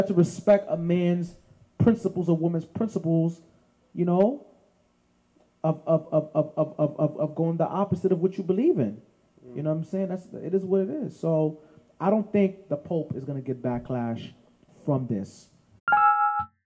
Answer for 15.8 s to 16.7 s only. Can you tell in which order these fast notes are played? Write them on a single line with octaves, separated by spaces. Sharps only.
F6 G#5 E6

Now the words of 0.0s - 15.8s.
have to respect a man's principles, a woman's principles. You know, of of, of, of, of, of, of, of going the opposite of what you believe in. You know what I'm saying? That's it is what it is. So I don't think the Pope is gonna get backlash from this.